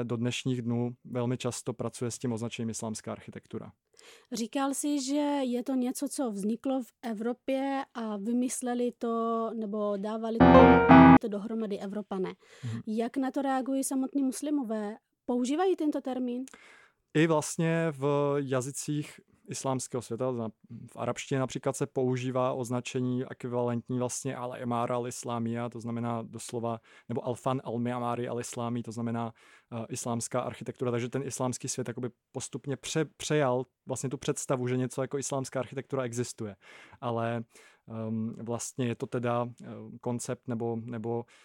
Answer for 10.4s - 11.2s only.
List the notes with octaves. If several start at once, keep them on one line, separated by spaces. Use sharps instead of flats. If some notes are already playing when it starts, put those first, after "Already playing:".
Already playing: E2 C3 F3
C5
A#4
F2 C3 E3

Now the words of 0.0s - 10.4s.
do dnešních dnů velmi často pracuje s tím označením islámská architektura. Říkal jsi, že je to něco, co vzniklo v Evropě a vymysleli to nebo dávali